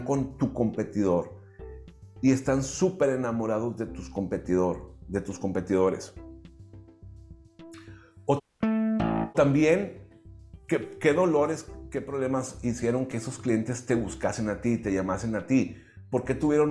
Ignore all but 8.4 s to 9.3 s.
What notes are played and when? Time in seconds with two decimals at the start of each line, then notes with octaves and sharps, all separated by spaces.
8.63 A3
8.99 A1